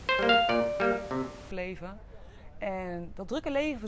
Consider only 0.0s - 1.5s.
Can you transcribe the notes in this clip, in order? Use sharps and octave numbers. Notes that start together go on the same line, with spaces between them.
C5
G3 A#3
F5
A#2 D5
G3 A#3
C3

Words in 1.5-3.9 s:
leven. En dat drukke leven